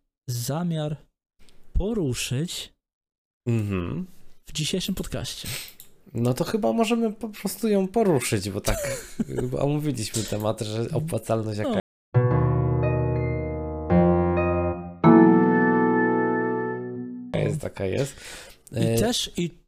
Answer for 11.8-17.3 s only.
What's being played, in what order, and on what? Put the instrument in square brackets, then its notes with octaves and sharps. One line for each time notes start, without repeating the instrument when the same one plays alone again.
[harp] B2
D#2
D#5
C7
F2
D#5
[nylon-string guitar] B2 [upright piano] E3 [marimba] F#3 A#3 E6 [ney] A4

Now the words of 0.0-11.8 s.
zamiar poruszyć Mhm. w dzisiejszym podcaście. No to chyba możemy po prostu ją poruszyć, bo tak omówiliśmy temat, że opłacalność jaka No.